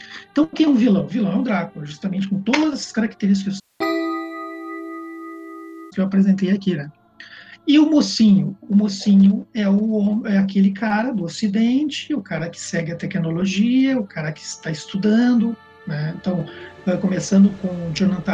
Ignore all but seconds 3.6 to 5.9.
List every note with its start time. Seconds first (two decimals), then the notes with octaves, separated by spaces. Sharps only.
3.80 E4 G4 D#6 B6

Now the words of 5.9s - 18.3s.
que eu apresentei aqui, né? E o mocinho? O mocinho é, o, é aquele cara do Ocidente, o cara que segue a tecnologia, o cara que está estudando, né? Então, começando com Jonathan